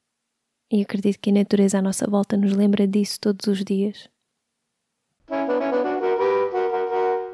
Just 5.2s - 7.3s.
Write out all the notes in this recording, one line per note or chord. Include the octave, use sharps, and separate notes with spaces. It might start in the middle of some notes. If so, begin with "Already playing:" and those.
C#4 E4
B3 D4
C#4 E4
B3 D4
D4 F#4
F#4 A#4
G4 B4
F#4 A#4
F#4 A#4
F#4 A#4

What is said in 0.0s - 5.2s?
E acredito que a natureza à nossa volta nos lembra disso todos os dias.